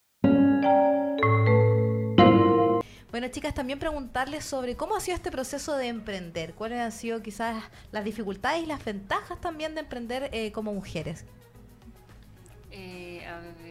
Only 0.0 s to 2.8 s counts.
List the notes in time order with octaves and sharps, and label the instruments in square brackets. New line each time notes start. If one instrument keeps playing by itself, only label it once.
[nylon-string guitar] C#4
[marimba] D5 G5 A#5
A2 A4
A3 B4
[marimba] E4 A#4 C5 [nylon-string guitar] F4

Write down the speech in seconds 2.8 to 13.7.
Bueno, chicas, también preguntarles sobre cómo ha sido este proceso de emprender, cuáles han sido quizás las dificultades y las ventajas también de emprender eh, como mujeres. Eh, a ver,